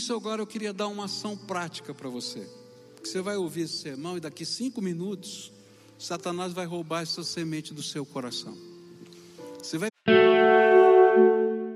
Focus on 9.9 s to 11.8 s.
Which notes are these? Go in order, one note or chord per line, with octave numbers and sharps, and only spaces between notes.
A3 F#4